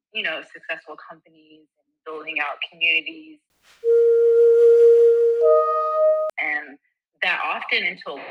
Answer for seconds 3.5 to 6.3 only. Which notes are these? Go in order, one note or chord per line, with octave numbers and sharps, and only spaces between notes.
A#4
D#5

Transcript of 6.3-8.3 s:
and that often until